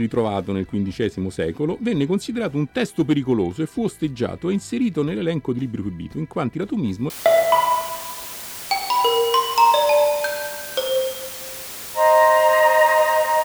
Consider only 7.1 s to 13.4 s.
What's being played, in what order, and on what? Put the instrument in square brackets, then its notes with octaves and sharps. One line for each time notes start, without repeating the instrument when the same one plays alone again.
[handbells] E5
B5
[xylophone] G5
B5
A#4
C6
A#5
D5
A5
G6
C5
[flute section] C5 D#5 A#5